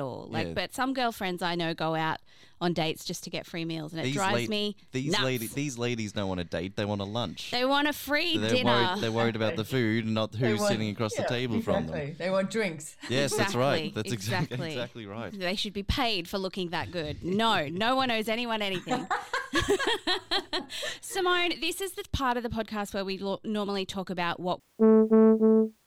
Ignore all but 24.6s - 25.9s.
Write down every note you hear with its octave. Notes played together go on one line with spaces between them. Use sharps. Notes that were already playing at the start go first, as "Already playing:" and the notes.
A3
A3
A3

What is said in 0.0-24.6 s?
all. Like, Yeah. but some girlfriends I know go out on dates just to get free meals, and it drives la- me these nuts. ladies these ladies don't want a date they want a lunch They want a free they're dinner. worried they're worried about the food and not who's want- sitting across yeah, the table from them They want drinks. yes that's right that's exactly exactly. exactly right They should be paid for looking that good. No, no one owes anyone anything. Simone, this is the part of the podcast where we lo- normally talk about what